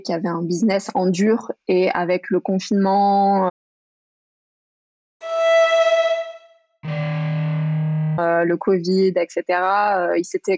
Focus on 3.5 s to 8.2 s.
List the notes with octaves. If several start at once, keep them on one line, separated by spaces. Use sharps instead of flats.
E5
D#3 D5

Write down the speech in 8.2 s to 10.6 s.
euh, le Covid, etc., euh, ils s'étaient